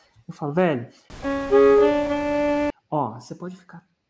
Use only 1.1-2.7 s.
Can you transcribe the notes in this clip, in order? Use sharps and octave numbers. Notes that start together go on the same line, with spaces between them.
C#4
C#4 G#4
D4
D4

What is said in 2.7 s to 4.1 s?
ó, você pode ficar